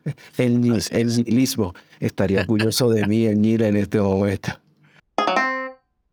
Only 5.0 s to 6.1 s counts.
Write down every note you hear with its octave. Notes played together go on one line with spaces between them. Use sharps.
G#4
F#3
C4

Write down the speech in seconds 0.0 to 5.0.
El, el nihilismo estaría orgulloso de mí, el Nil, en este momento.